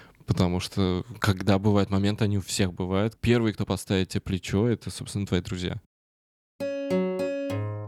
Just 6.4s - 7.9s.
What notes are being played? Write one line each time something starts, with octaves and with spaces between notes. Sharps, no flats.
C#4
F#3
C#4
G#2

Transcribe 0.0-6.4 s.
Потому что, когда бывает момент, они у всех бывают. Первый, кто поставит тебе плечо, это, собственно, твои друзья.